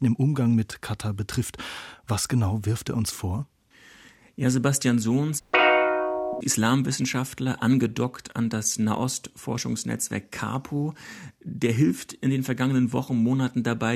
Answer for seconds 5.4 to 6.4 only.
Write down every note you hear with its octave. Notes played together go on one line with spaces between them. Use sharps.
D#4 F#4 B4 F5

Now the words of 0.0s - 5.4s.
im Umgang mit Katar betrifft. Was genau wirft er uns vor? Ja, Sebastian Sohns,